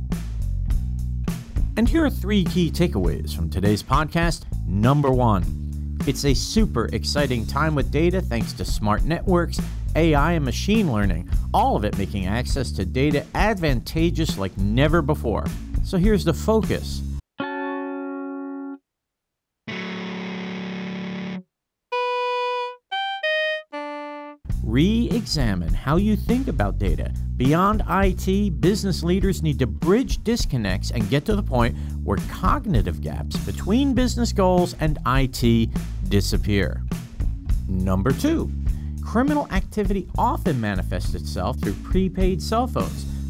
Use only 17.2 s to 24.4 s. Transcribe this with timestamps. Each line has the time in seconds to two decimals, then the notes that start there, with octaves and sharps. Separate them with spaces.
17.40 C#4 F#4 A5
19.68 F#3 A3
21.93 B4
22.92 G5
23.23 D#5
23.73 D4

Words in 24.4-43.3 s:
re examine how you think about data. Beyond IT, business leaders need to bridge disconnects and get to the point where cognitive gaps between business goals and IT disappear. Number two, criminal activity often manifests itself through prepaid cell phones,